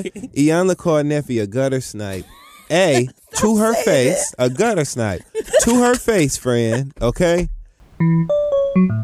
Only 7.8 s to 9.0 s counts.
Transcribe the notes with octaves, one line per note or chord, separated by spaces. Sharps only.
E3
D5
C#5
F#3
A2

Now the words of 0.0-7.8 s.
Iyanla called Neffe a gutter snipe. A, to her face, a gutter snipe. to her face, friend, okay?